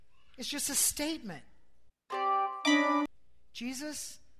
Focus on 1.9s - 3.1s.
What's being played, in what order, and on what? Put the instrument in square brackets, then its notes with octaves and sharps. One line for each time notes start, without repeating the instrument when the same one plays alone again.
[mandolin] C4 G4 D5
[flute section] C#4 D4 [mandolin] D#5 G#5 A#5 [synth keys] B5 D6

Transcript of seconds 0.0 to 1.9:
It's just a statement.